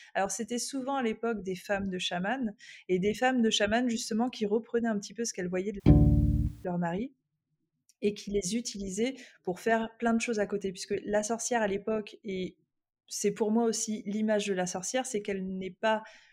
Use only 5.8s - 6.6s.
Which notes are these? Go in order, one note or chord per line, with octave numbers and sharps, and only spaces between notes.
A1 D2 D3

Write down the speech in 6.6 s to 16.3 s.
leur mari et qui les utilisaient pour faire plein de choses à côté puisque la sorcière à l'époque et c'est pour moi aussi l'image de la sorcière, c'est qu'elle n'est pas